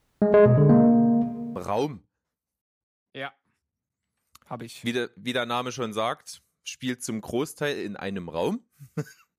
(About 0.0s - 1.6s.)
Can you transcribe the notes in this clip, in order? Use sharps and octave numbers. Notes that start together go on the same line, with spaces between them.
G#3
G#3
B2
D3
A#3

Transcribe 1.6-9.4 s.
Raum. Ja. Habe ich. Wie der, wie der Name schon sagt, spielt zum Großteil in einem Raum.